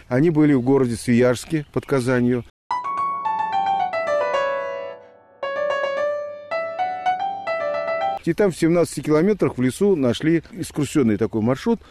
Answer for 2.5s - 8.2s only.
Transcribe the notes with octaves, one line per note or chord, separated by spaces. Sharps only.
B5
C#6
C#6
A5
A5
G5
G5
F#5
E5
D5
B4
C#5
C#5
D5
C#5
C#5
D5
E5
F#5
F#5
G5
E5
D5
E5
E5
G5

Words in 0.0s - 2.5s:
Они были в городе Свияжске под Казанью.